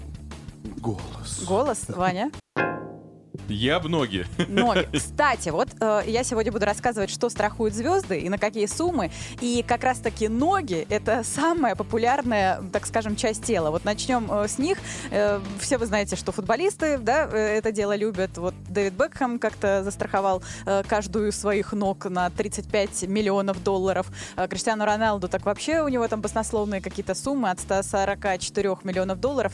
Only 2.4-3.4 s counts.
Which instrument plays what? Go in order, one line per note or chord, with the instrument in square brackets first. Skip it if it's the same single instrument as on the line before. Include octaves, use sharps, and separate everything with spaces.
[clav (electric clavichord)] A1 D#2 F4 C5 G#5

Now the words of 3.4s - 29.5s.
Я б ноги. Ноги. Кстати, вот э, я сегодня буду рассказывать, что страхуют звезды и на какие суммы. И как раз-таки ноги— это самая популярная, так скажем, часть тела. Вот начнем э, с них. Э, все вы знаете, что футболисты, да, э, это дело любят. Вот Дэвид Бекхэм как-то застраховал э, каждую из своих ног на 35 миллионов долларов. Э, Криштиану Роналду так вообще у него там баснословные какие-то суммы от 144 миллионов долларов,